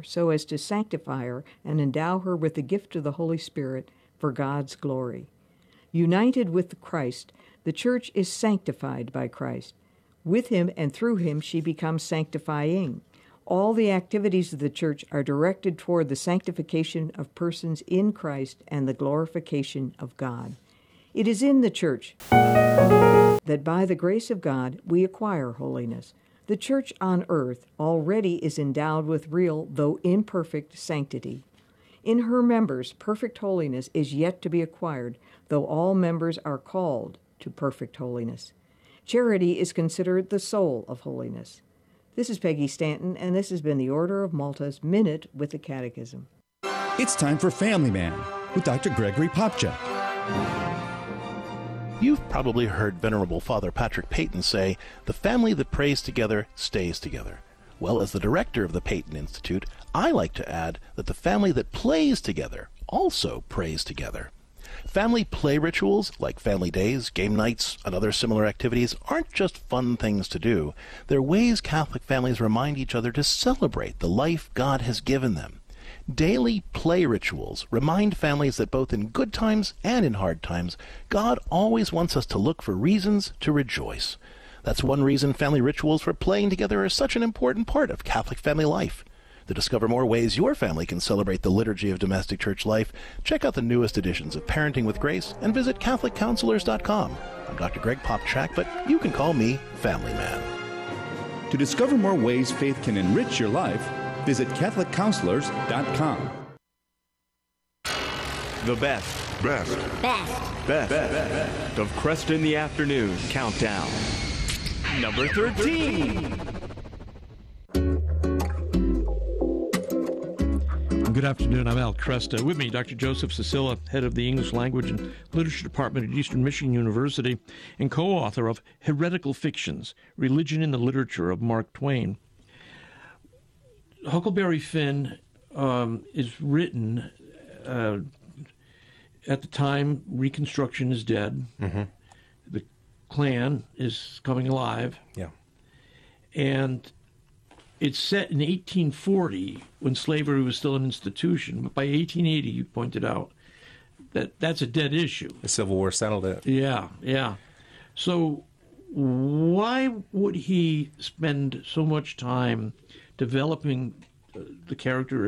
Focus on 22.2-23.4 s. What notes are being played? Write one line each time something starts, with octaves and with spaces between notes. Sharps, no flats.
A#2 G#3 F#5
D#5
A#2 F#3 C#5
G#4
A#4
G#4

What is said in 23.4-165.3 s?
that by the grace of God we acquire holiness. The church on earth already is endowed with real, though imperfect, sanctity. In her members, perfect holiness is yet to be acquired, though all members are called to perfect holiness. Charity is considered the soul of holiness. This is Peggy Stanton, and this has been the Order of Malta's Minute with the Catechism. It's time for Family Man with Dr. Gregory Popcak. You've probably heard Venerable Father Patrick Peyton say, The family that prays together stays together. Well, as the director of the Peyton Institute, I like to add that the family that plays together also prays together. Family play rituals, like family days, game nights, and other similar activities, aren't just fun things to do. They're ways Catholic families remind each other to celebrate the life God has given them. Daily play rituals remind families that both in good times and in hard times, God always wants us to look for reasons to rejoice. That's one reason family rituals for playing together are such an important part of Catholic family life. To discover more ways your family can celebrate the liturgy of domestic church life, check out the newest editions of Parenting with Grace and visit CatholicCounselors.com. I'm Dr. Greg Popcak, but you can call me Family Man. To discover more ways faith can enrich your life, visit CatholicCounselors.com. The best, best, best, best, best of Kresta in the Afternoon Countdown. Number 13. Good afternoon. I'm Al Kresta. With me, Dr. Joseph Csicsila, head of the English Language and Literature Department at Eastern Michigan University and co author of Heretical Fictions Religion in the Literature of Mark Twain. Huckleberry Finn um, is written uh, at the time Reconstruction is dead. Mm-hmm. The Klan is coming alive. Yeah. And it's set in 1840 when slavery was still an institution, but by 1880, you pointed out that that's a dead issue. The Civil War settled it. Yeah, yeah. So why would he spend so much time developing uh, the character